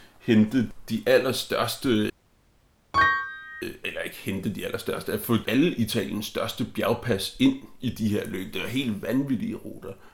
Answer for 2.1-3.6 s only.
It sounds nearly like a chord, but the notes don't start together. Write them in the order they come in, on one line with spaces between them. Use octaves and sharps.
C#6 G6 A#6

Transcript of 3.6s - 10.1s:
eller ikke hente de allerstørste, at få alle Italiens største bjergpas ind i de her løb. Det var helt vanvittige ruter.